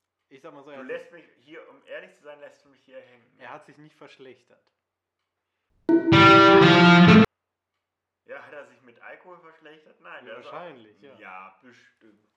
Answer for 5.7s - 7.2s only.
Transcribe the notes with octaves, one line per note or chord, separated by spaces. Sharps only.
E4
G3
F3
A3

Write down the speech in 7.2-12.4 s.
Ja, hat er sich mit Alkohol verschlechtert? Nein, Ja, ist auch- wahrscheinlich, ja. Ja, bestimmt.